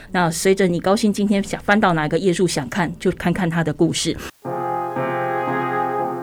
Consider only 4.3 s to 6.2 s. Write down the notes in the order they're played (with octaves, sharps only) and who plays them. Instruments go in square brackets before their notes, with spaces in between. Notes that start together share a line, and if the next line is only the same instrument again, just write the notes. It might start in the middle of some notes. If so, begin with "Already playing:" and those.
[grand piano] C3 F3 C4 [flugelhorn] G#4
[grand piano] C3 F3 C4
C3 F3 C4
C3 F3 C4